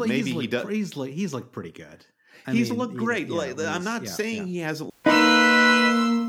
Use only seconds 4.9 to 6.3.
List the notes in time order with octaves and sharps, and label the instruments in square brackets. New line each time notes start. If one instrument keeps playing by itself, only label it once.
[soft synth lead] A#3 [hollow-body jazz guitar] D#4 [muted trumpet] B4 [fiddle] C6 E6